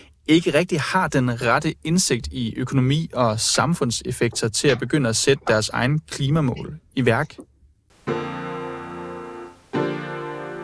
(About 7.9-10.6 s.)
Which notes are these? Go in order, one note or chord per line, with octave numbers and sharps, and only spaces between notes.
F2 D3 F3 A#3
D3 F3 A#3 D4 G4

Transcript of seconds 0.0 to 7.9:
ikke rigtig har den rette indsigt i økonomi og samfundseffekter til at begynde at sætte deres egen klimamål i værk.